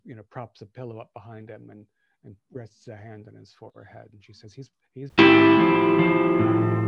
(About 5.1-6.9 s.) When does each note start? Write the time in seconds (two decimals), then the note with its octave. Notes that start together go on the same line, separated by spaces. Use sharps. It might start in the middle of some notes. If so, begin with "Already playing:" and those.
5.19 A2 E4 G4
5.60 F3
5.99 F3
6.39 A2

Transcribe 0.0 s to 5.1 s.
you know props a pillow up behind him and and rests a hand on his forehead, and she says, "He's he's